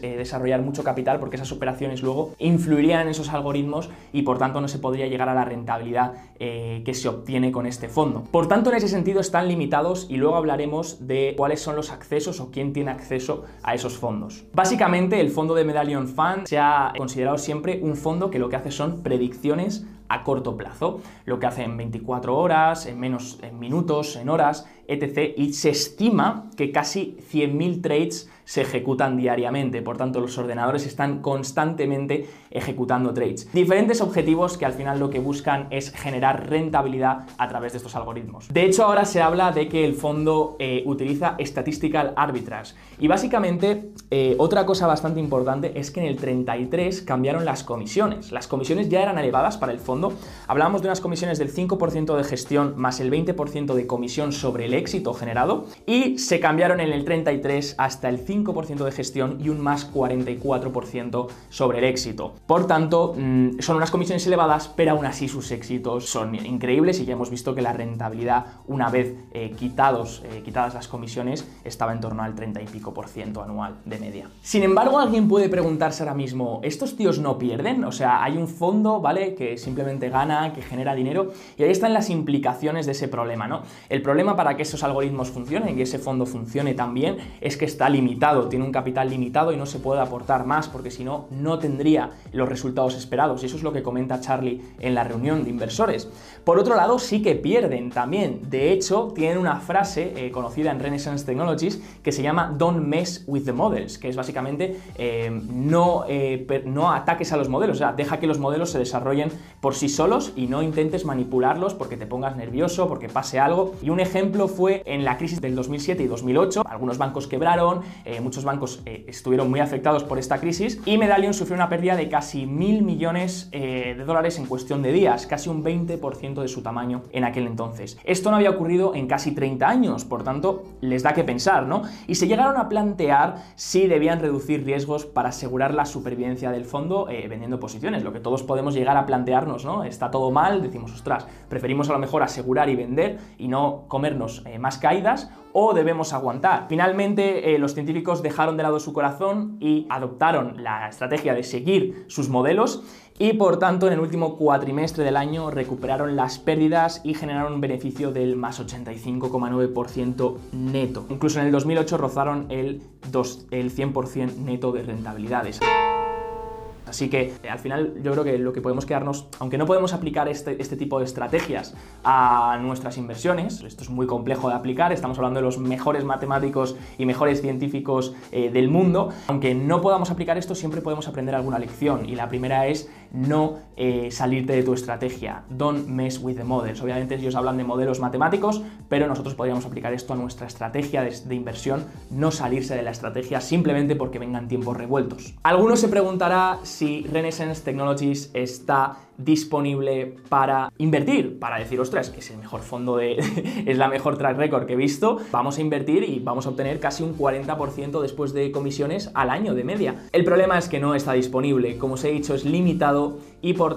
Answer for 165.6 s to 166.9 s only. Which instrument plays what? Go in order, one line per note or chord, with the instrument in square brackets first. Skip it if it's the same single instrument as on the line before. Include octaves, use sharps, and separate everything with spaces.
[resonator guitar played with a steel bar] A3 A4 A#4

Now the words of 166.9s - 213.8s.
Así que eh, al final yo creo que lo que podemos quedarnos, aunque no podemos aplicar este, este tipo de estrategias a nuestras inversiones, esto es muy complejo de aplicar, estamos hablando de los mejores matemáticos y mejores científicos eh, del mundo. Aunque no podamos aplicar esto, siempre podemos aprender alguna lección y la primera es no eh, salirte de tu estrategia. Don't mess with the models. Obviamente ellos hablan de modelos matemáticos, pero nosotros podríamos aplicar esto a nuestra estrategia de, inversión, no salirse de la estrategia simplemente porque vengan tiempos revueltos. Algunos se preguntará si Renaissance Technologies está disponible para invertir, para decir, ostras, es el mejor fondo de. es la mejor track record que he visto, vamos a invertir y vamos a obtener casi un 40% después de comisiones al año de media. El problema es que no está disponible, como os he dicho, es limitado y por